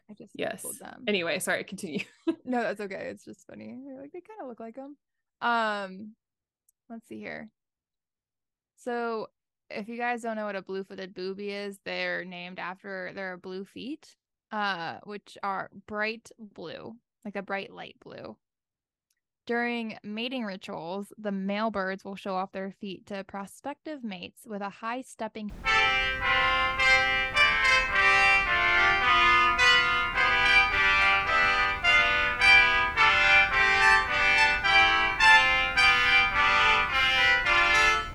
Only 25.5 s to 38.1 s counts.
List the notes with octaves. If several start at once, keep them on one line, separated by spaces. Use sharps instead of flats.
C4 G4 A4
C4 F4 B4
C4 G4 C5
A3 C4 E4 D5
C5
G3 C4 G4
A3 D4 F4
G4
B3 F4
B3 F4 B4
B3 E4 G4 C5
G5
G3 D4 G4
F5
B3 D4 G4 E5
B3 D4 F4 F5
B3 E4 G4 G5
G3 D4 F4 A4
G5
A3 C4 G4
A5
B3 D4 G4
A5
A3 E4 G4 G5
C4 F4 A5
B3 F4 G5
G5
G3 B3 D4
A4
C4 F4
B4
G3 D4 F4
A4